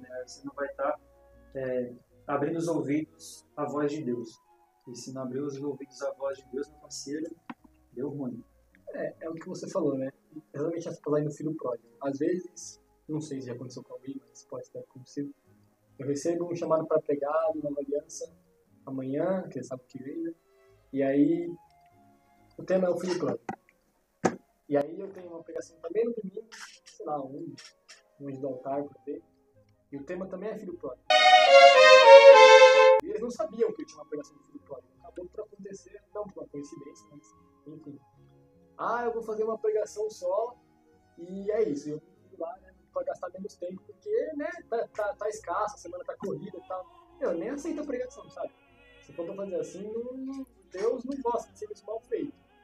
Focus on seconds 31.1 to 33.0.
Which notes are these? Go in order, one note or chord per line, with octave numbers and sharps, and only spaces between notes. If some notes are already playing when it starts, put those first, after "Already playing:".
Already playing: D#5 F#5
C#5 F5
C5 D#5
A#4 C#5
A4 C5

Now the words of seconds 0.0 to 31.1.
Né? Você não vai estar é, abrindo os ouvidos à voz de Deus. E se não abrir os ouvidos à voz de Deus, meu parceiro, deu ruim. É, é o que você falou, né? Exatamente essa palavra no filho pródigo. Às vezes, não sei se já aconteceu com alguém, mas pode ter acontecido. Eu recebo um chamado para pregar numa aliança amanhã, que sabe que vem, né? E aí, o tema é o filho pródigo. E aí eu tenho uma pregação também no domingo, sei lá onde, longe do altar para ver. E o tema também é filho pródigo.